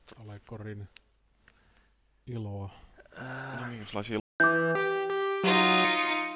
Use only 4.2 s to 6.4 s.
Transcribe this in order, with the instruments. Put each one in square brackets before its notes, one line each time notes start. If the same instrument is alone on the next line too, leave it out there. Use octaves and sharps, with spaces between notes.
[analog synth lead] E3 [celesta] D6 G6
[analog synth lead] G4
G4
[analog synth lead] F#3 [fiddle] D#4 F4
[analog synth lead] C#7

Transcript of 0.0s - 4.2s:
Alekorin iloa? Ää... No minkälaisia